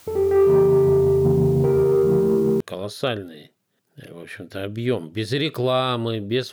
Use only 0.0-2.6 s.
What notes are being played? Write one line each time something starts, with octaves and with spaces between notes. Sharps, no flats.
F2 A4
G4
G4
C#3 E3 A#3
F2
C#3 E3 A#3
E2 G4 A#4
D3 F3 A3 E4